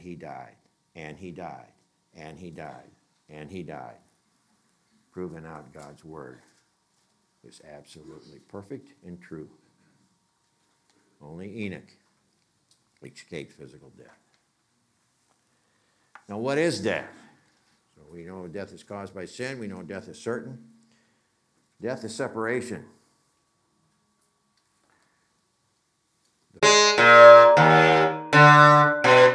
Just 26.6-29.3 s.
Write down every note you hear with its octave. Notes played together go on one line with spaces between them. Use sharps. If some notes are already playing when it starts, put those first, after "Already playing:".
G#3
A#2
D#2
D3
B2